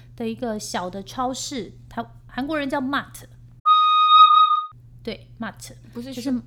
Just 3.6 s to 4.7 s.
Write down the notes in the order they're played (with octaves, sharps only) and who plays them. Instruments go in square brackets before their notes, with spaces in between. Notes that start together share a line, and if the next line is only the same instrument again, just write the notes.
[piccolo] D#6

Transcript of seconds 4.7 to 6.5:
对 Mart。不是就是